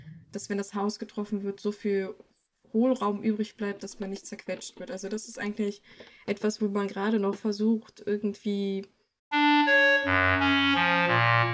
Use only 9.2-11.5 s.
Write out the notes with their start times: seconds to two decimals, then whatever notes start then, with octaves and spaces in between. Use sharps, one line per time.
9.32 D4
9.67 C#5
10.05 F#2
10.40 C#4
10.75 F3
11.07 A#2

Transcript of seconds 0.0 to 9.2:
dass wenn das Haus getroffen wird, so viel Hohlraum übrig bleibt, dass man nicht zerquetscht wird. Also das ist eigentlich etwas, wo man gerade noch versucht, irgendwie,